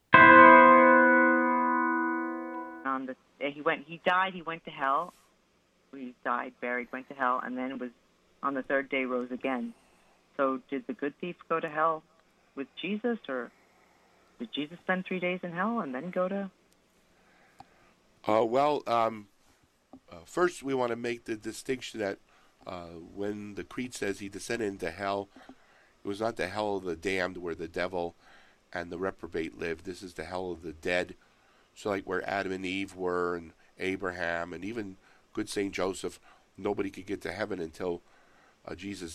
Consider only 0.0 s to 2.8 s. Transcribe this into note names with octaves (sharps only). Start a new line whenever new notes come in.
B3 E4 C5